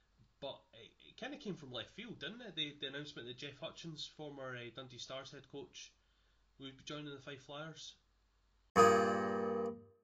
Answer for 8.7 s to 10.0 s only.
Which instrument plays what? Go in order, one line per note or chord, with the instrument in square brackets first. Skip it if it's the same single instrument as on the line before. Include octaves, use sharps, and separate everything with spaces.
[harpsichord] G2 A#2 G#4